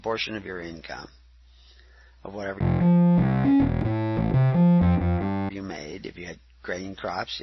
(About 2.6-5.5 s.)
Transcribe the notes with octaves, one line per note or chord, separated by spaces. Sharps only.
F1
F3
C2
C#4
E1
A2
A1
C3
F3
F2
F2
G2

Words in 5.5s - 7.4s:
you made. If you had grain crops,